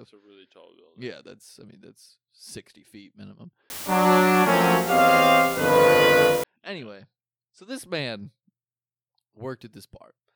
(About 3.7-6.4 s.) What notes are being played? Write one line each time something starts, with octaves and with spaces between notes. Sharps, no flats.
F#3 D4
F3 F#3 A3 A#3 C4 C#4
E2 C4 G4 C#5 D#5 F5
G1 F2 D#3 F3 B4